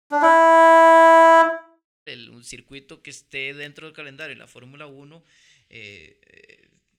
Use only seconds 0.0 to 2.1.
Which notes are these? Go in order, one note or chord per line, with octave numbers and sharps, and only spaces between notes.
D4
E4